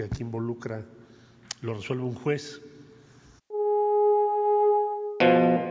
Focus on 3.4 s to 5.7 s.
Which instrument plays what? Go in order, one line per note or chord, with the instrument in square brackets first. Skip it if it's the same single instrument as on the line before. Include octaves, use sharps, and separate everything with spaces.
[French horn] G#4
[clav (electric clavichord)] B2 F3